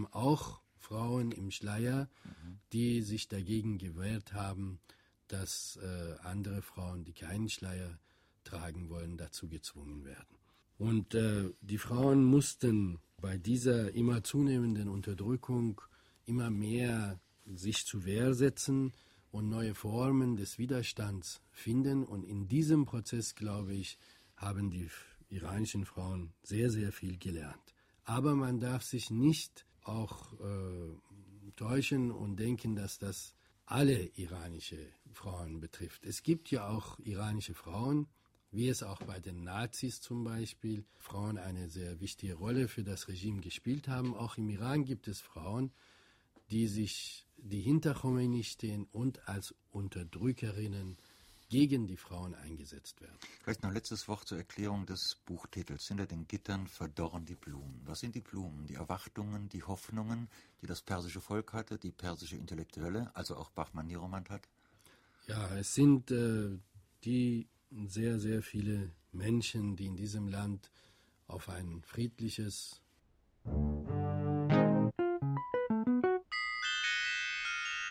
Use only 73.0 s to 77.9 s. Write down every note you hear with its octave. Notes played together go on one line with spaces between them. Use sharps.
D2
G2 D3
A#2 D#3 G#3 C4 D#4
F4
C#3
B5
B4
A3
B3
F#4
D#6 B6 C7
F#6 G6 A6 E7 G7
F#6 G#6 A#6 C#7 D#7
B6 E7
F6 D#7
E7 F7